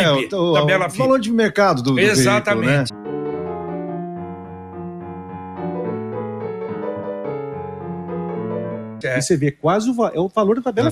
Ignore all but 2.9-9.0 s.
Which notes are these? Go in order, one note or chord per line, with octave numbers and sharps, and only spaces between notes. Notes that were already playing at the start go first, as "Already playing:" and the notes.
Already playing: G#2
D3 F#4 A4
F#4 A4
F2
F4 G#4
F3
D4 F#4
F3 F4
F#2
F#2
F3
F#2
F#2
F3 D4 F#4
B4
A2 F#4 A4
A2 G#4 B4
F#3 A4 C#5
A4 C#5
G#2
B4 D5
G#2
B4 D5
C#3 A4 C#5
F#2
F3
F3 G#4 B4
A4 C#5
A2
B4 D5
A2
A4 C#5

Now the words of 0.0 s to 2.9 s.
É, o, FIP. valor de mercado do, do Exatamente.